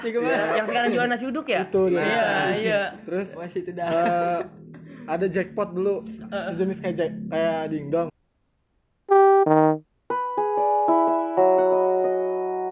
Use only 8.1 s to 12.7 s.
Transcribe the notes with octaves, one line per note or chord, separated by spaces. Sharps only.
G4
D#3
B4
G#4
D5
E4
E5
F#3
F#5
D#5
D#5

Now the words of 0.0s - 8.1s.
Iya, yang sekarang jual nasi uduk ya? Itu dia. Iya, iya. Terus Masih itu dah. eh, ada jackpot dulu sejenis kayak jack, kayak dingdong.